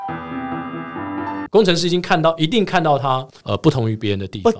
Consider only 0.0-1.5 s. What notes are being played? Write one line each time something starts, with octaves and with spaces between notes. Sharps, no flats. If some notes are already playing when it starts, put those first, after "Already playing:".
Already playing: G5 B5
E2
C3
E2
E3
G2
G2
A5